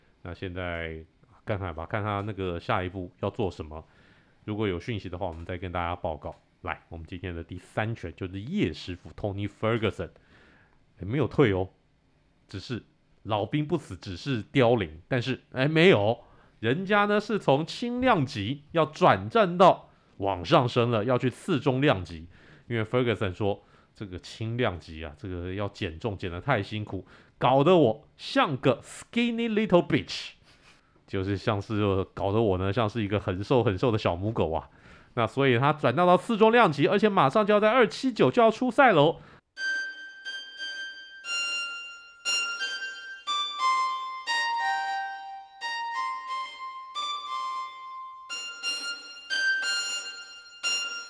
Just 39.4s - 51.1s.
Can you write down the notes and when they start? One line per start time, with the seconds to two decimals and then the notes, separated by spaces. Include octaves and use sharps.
39.58 G6
40.25 G6
40.58 G6
41.26 F6
42.26 F6
42.60 G6
43.27 D6
43.60 C6
44.27 A#5
44.61 G5
45.62 A#5
45.95 C6
46.29 C6
46.95 D6
47.29 C6
48.30 F6
48.64 F6
49.30 G6
49.64 F6
50.64 F6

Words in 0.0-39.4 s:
那现在看看吧，看他那个下一步要做什么。如果有讯息的话，我们再跟大家报告。来，我们今天的第三拳就是叶师傅 Tony Ferguson，也没有退哦，只是老兵不死，只是凋零。但是哎，没有，人家呢是从轻量级要转战到往上升了，要去次中量级。因为 Ferguson 说。这个轻量级啊，这个要减重减得太辛苦，搞得我像个 skinny little bitch，就是像是搞得我呢像是一个很瘦很瘦的小母狗啊。那所以他转到到次重量级，而且马上就要在二七九就要出赛喽。